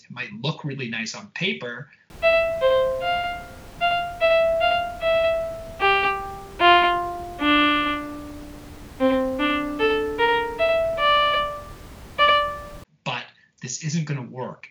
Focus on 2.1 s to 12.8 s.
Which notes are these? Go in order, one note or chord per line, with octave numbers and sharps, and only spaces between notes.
E5
C5
F5
F5
E5
F5
E5
G4
F4
D4
C4
D4
A4
A#4
E5
D5
D5